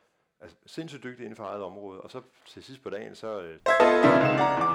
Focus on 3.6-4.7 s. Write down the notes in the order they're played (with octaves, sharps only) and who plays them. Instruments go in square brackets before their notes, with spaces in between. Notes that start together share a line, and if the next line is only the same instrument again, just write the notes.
[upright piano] C5 E5 G#6
B3 F4 A4 B4 D#5 A5
F2 A#2 C#3 F3 D4 E5
C#2 D#4 E7
D5 F#5 A#5
E2 D6